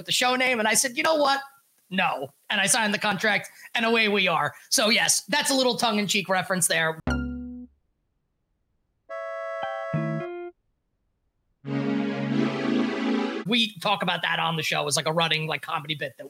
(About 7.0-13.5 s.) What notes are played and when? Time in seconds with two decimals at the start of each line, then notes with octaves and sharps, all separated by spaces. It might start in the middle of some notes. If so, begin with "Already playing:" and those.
7.07 C#2 B3 F6
9.10 C#5 E5
9.63 G5
9.94 D#3 A3 E4
10.20 F4
11.63 C#3 G#3 A#3 C#4
12.28 A3 B3 C#4 E4 G4 G#4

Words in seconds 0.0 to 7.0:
the show name?" And I said, "You know what? No." And I signed the contract, and away we are. So yes, that's a little tongue in cheek reference there.